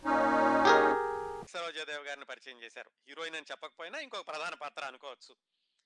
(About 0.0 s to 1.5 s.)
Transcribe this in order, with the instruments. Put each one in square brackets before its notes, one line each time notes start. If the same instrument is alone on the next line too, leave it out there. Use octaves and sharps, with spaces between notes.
[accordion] A#2 C#4 D#4
[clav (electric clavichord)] G4 G#4 A#4